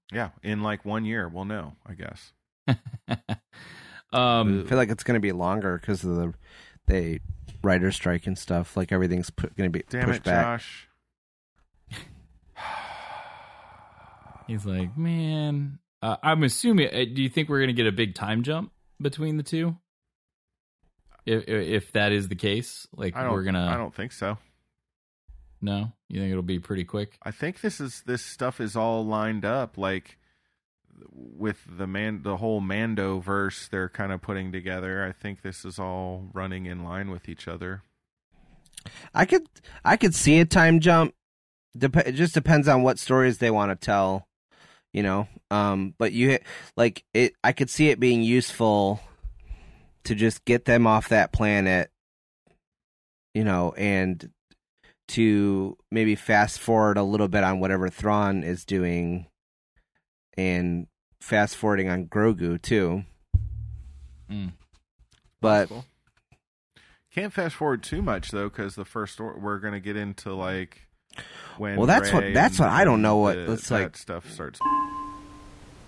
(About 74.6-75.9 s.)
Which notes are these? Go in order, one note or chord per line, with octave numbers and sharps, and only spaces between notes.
D4 C6